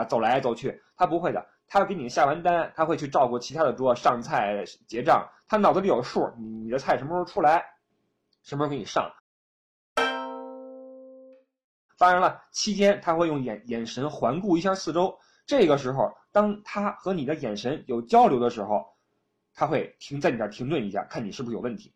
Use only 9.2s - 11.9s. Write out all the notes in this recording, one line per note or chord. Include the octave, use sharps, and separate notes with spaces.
C4 A#4 E5 G5